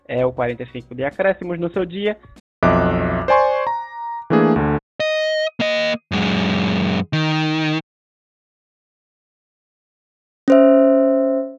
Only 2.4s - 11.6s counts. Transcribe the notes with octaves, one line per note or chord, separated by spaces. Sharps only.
B1 F2 D#5 E5 D6 F#6
C5 D5 G#5 C6 C#6
A#5
E3 A3 A#3 D4 G#4
D2 D3
D#5
A#3 D#5
F#2 G#3
D#3
C#4 C5 E5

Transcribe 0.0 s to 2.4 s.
É o 45 de acréscimos no seu dia.